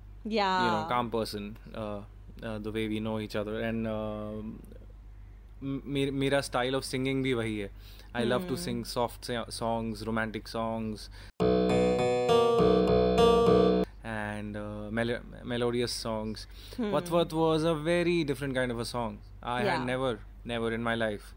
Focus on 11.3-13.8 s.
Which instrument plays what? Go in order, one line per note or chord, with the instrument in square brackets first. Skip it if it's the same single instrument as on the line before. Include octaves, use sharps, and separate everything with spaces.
[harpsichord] B1
B2
B2
A#3
B1
B1
A#3
B1